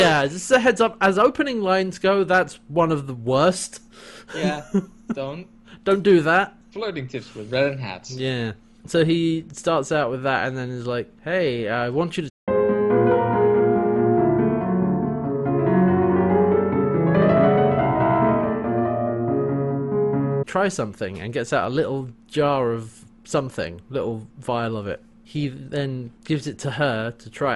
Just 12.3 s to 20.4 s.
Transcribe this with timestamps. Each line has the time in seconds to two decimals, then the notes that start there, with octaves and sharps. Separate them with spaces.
12.48 G#3 C5
12.69 G#3
12.90 A#2 B4
13.07 B4
13.11 A#2 A#4
13.33 G#3
13.54 A#2
13.75 G#3
13.96 A#2
14.17 D2 E4
14.39 A3
14.60 F#3 F4
14.82 D2
15.02 A3
15.24 C#3
15.45 C#3 F4
15.59 E4
15.66 F#3
15.72 F4
15.87 F#2 F#4
16.02 F4
16.09 F#2
16.16 G4
16.30 G3 G#4
16.52 G3 A4
16.72 C#3 A4
16.94 E3
17.07 C#5
17.15 G3 D5
17.22 D#5
17.29 E5
17.37 C#3
17.43 F#5
17.57 A3 F#5
17.71 E5
17.79 C2 F5
17.95 D#5
18.00 C2 E5
18.15 E5
18.22 A3
18.29 D#5
18.43 A3 D5
18.64 A#2 D5
18.78 D5
18.85 A#2 D#5
19.06 A#2
19.28 C#3
19.49 C#3
19.70 C#3
19.92 G#3
20.13 C#3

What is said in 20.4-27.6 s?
try something, and gets out a little jar of something, little vial of it. He then gives it to her to try.